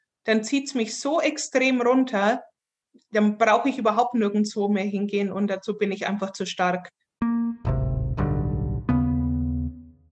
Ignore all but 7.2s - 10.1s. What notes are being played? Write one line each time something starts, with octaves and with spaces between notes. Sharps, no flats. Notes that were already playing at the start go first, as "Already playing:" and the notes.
A#3
D1 G#1 C3
D1 B1 G2 D3
D#2 C#3 B3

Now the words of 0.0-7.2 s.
dann zieht's mich so extrem runter, dann brauche ich überhaupt nirgendwo mehr hingehen und dazu bin ich einfach zu stark.